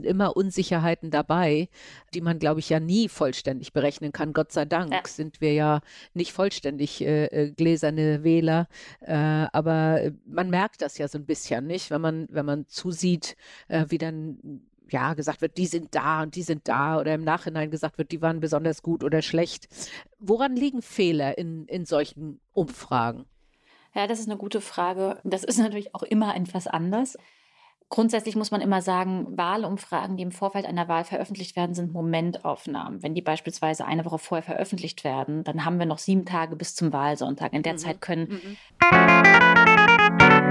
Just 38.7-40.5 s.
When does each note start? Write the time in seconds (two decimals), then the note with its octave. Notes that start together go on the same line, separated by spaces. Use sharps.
38.82 F4
38.92 F3 A3 C#4 F#4
39.08 F4
39.24 G4
39.34 A#4
39.41 B4
39.56 A#4
39.67 A4
39.77 G#4
39.88 A#4
39.99 G#4
40.20 D3 F#3 B3 A#4
40.30 A4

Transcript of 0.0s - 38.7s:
immer Unsicherheiten dabei, die man, glaube ich, ja nie vollständig berechnen kann. Gott sei Dank ja. sind wir ja nicht vollständig äh, äh gläserne Wähler, äh, aber man merkt das ja so ein bisschen, nicht? Wenn man wenn man zusieht, äh, wie dann ja gesagt wird, die sind da und die sind da oder im Nachhinein gesagt wird, die waren besonders gut oder schlecht. Woran liegen Fehler in in solchen Umfragen? Ja, das ist eine gute Frage. Das ist natürlich auch immer etwas anders. Grundsätzlich muss man immer sagen, Wahlumfragen, die im Vorfeld einer Wahl veröffentlicht werden, sind Momentaufnahmen. Wenn die beispielsweise eine Woche vorher veröffentlicht werden, dann haben wir noch sieben Tage bis zum Wahlsonntag. In der mhm. Zeit können, mhm.